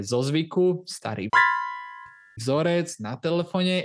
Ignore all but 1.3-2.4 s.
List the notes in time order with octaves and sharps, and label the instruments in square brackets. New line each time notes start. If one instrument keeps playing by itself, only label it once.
[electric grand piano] B5 C6 F6 G#6 A6 B6